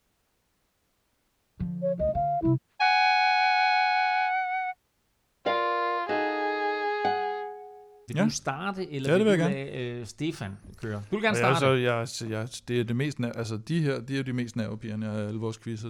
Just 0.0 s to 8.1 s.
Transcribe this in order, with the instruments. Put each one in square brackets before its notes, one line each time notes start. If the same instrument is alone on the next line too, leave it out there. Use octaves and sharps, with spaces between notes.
[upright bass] D3 F3
[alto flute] C#5
[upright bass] D2 [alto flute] D#5
[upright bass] D3 [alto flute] F5
[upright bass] C3 G3 [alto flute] E4
[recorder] F#5 [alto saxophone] G#5
[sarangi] F4 [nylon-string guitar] A#4 D5 F5
[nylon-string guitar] D#4 F#4 A4 [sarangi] G#4
[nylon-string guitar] F#5